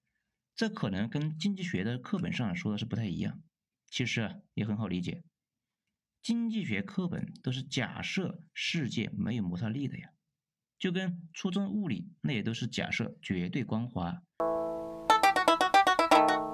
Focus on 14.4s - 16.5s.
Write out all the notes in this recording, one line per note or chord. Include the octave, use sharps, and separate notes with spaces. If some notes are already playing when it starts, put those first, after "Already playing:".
Already playing: E3 A3
A4
G4
F#4
E4
F#4
G4
F#4
E4
D#3 A3 E4
F#4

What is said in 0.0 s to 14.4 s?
这可能跟经济学的课本上说的是不太一样，其实也很好理解。经济学课本都是假设世界没有摩擦力的呀，就跟初中物理那也都是假设绝对光滑，